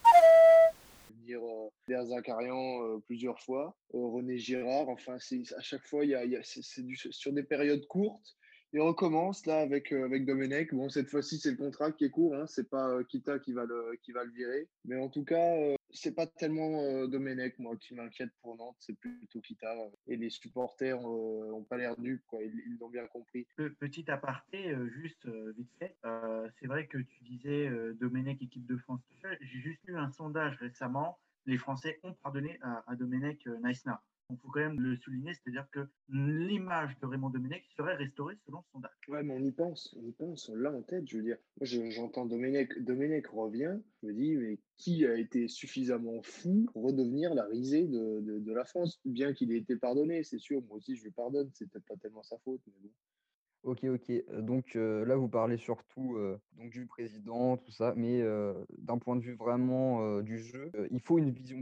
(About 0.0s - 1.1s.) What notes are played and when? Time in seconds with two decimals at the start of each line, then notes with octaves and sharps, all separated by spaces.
0.05 A#5
0.13 F5
0.22 E5